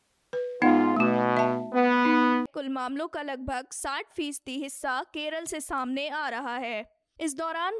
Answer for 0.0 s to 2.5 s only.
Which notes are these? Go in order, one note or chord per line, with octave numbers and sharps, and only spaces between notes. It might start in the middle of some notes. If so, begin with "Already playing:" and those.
B4
G#2 B3 D#4 F4 F#5
B2 A3 F#4
E5 A5
B3
D#4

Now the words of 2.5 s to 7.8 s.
कुल मामलों का लगभग 60 फ़ीसदी हिस्सा केरल से सामने आ रहा है। इस दौरान